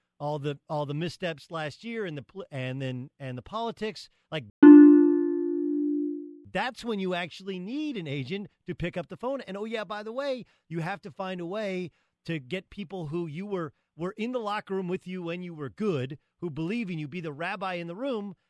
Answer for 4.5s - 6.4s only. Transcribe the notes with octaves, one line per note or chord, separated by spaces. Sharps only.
D4 F4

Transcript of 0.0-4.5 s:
all the all the missteps last year and the and then and the politics like